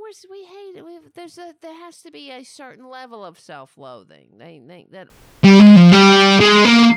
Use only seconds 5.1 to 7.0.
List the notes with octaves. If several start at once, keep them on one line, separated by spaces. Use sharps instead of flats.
G3
G#3
F3
G3
G#3
A#3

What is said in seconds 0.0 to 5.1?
we're, we hate there's a there has to be a certain level of self-loathing. They think that